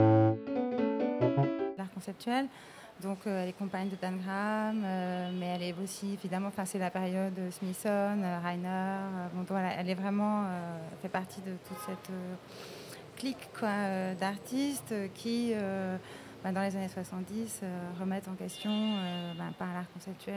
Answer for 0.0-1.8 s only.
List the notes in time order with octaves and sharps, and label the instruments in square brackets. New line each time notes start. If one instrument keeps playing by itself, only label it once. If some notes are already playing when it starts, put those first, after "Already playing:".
Already playing: [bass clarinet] A2 [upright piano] A3 C#4
[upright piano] C#4
B3
B3
A3 C#4
B3 D4
[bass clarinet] B2 [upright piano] C#4 E4
[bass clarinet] C#3
[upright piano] C#4 E4
G4